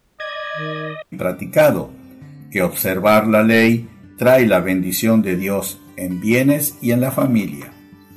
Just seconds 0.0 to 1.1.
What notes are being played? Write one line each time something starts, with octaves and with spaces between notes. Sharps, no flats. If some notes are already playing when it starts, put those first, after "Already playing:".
D5 D#5 G#6
D#3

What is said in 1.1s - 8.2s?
practicado, que observar la ley trae la bendición de Dios en bienes y en la familia.